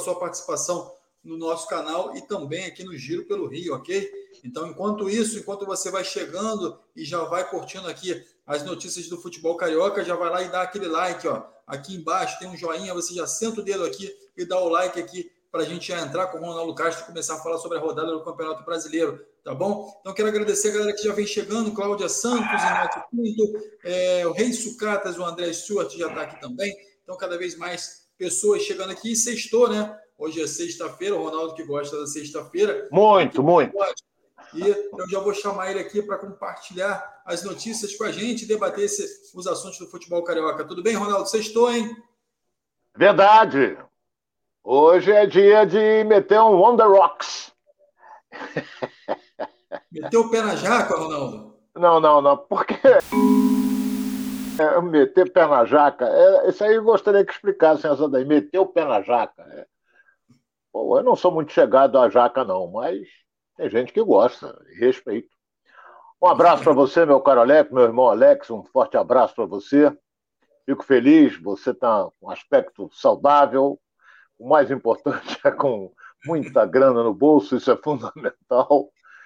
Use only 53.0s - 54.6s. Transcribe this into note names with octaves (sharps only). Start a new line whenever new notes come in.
G#3 B3 C4 G#4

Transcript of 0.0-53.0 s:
sua participação no nosso canal e também aqui no Giro pelo Rio, ok? Então, enquanto isso, enquanto você vai chegando e já vai curtindo aqui as notícias do futebol carioca, já vai lá e dá aquele like, ó. Aqui embaixo tem um joinha, você já senta o dedo aqui e dá o like aqui para a gente já entrar com o Ronaldo Castro e começar a falar sobre a rodada do Campeonato Brasileiro, tá bom? Então quero agradecer a galera que já vem chegando, Cláudia Santos, Renato Pinto, é, o Rei Sucatas, o André Stewart já está aqui também. Então cada vez mais pessoas chegando aqui. E sextou, né? Hoje é sexta-feira, o Ronaldo que gosta da sexta-feira. Muito, muito. E eu já vou chamar ele aqui para compartilhar as notícias com a gente, debater esse, os assuntos do futebol carioca. Tudo bem, Ronaldo? Sextou, hein? Verdade. Hoje é dia de meter um on the rocks. Meteu o pé na jaca, Ronaldo? Não, não, não. Por que